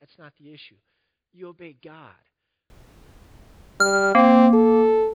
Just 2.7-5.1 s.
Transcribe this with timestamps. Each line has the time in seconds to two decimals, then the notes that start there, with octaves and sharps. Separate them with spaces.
3.80 G3 F6
4.15 A#3 C4
4.54 A4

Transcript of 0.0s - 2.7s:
That's not the issue. You obey God.